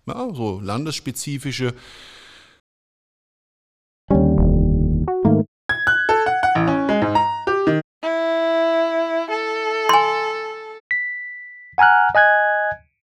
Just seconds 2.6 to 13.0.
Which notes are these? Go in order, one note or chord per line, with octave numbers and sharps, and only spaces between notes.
D#2 D3 G3 C#4
F1
F#4
G#2 D#3 A3 A#3
G#6
F#6
A4
F#5
F#5
A1
C#4
G#3
G#2
A#5
G4
D#3
E4
A4
G#5 C6
B6
F#5 G#5 A#5 F6 F#6
D#5 G#5 F#6 G#6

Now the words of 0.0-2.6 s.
Ja, so landesspezifische.